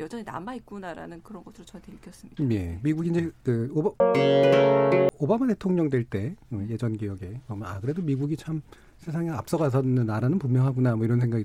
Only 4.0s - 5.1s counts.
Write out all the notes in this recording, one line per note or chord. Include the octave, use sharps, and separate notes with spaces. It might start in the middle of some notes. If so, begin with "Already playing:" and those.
Already playing: F#3 A#3
C#3
B4
A3 A#4
F#3